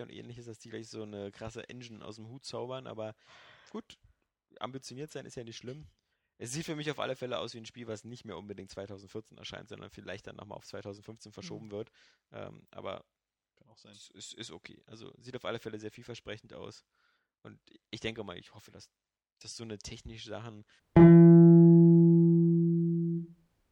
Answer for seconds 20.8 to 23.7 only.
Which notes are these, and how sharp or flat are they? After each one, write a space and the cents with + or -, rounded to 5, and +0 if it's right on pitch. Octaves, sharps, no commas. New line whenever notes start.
E3 +40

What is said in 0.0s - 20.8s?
und ähnliches, dass die gleich so eine krasse Engine aus dem Hut zaubern, aber gut, ambitioniert sein ist ja nicht schlimm. Es sieht für mich auf alle Fälle aus wie ein Spiel, was nicht mehr unbedingt 2014 erscheint, sondern vielleicht dann nochmal auf 2015 verschoben wird. Ähm, aber Kann auch sein. es ist, ist okay. Also sieht auf alle Fälle sehr vielversprechend aus. Und ich denke mal, ich hoffe, dass, dass so eine technische Sachen